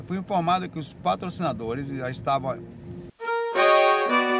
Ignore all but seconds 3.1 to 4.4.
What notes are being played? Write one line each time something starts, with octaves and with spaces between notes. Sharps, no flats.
A#4
F#4 G#4 C#5 D#5 G5
B3 F#4 D5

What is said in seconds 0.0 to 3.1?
Fui informado que os patrocinadores já estavam